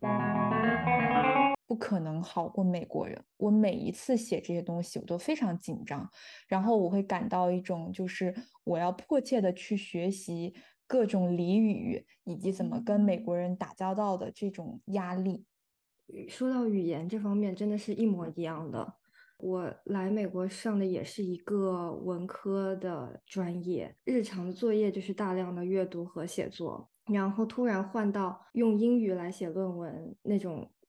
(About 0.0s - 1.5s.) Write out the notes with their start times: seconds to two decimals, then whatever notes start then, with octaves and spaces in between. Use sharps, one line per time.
0.03 B2 G#3
0.19 E2 G#3
0.35 B2 G#3
0.51 E2 A3
0.63 E2 A#3
0.83 E2 B3
0.99 D2 A#3
1.11 D3 B3
1.23 C4
1.35 C#4